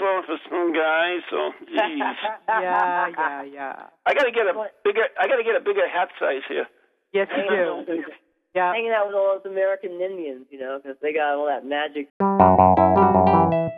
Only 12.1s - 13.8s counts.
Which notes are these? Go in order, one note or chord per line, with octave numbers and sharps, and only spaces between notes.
G3
F#2 F#4
F#2
F#2 E4
G3 G4
F#4
F#2
G4
E3
E5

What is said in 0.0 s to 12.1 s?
swirling for some guy. So, jeez. yeah, yeah, yeah. I gotta get a bigger. I gotta get a bigger hat size here. Yes, you do. Yeah. Hanging out with all those American Indians, you know, because they got all that magic,